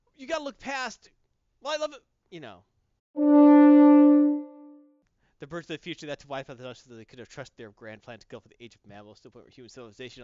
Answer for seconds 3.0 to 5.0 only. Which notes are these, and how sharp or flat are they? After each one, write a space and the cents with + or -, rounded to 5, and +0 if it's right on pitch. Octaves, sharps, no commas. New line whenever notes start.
D4 +0 C5 +0